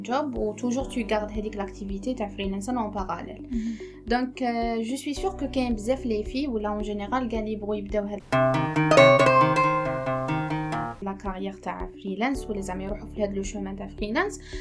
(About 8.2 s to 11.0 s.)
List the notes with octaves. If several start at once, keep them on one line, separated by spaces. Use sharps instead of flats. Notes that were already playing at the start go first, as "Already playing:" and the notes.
C3
D#3
D#3
D#5
C3 C#5
C3 C#5
C5
D#3
C5
D#3
C3
C3
D#3
D#3
A#2